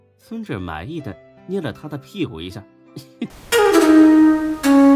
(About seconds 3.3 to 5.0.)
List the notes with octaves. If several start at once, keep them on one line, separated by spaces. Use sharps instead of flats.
A#4
G#4
G4
E4
D#4
C#4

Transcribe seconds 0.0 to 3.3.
孙志满意的捏了他的屁股一下，